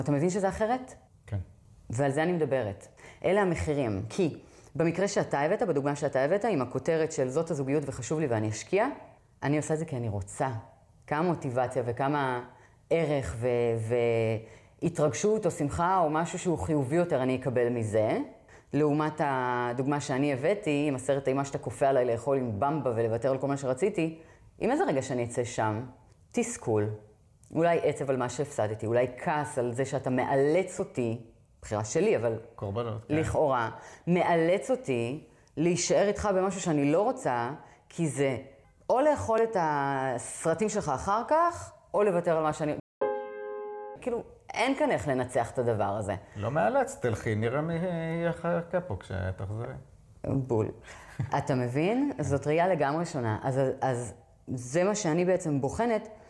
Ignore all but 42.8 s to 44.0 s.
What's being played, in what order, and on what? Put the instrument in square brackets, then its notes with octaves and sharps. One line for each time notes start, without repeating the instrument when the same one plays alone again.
[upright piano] G#4 C5